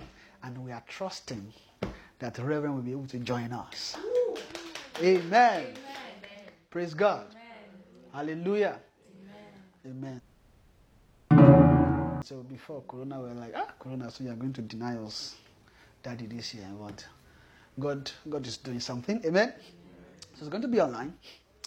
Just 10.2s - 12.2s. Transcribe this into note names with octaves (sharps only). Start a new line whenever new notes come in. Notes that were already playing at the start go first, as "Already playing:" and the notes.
D3
C#3
E2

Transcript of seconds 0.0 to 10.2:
and we are trusting that the Reverend will be able to join us. Amen. Praise God. Hallelujah. Amen.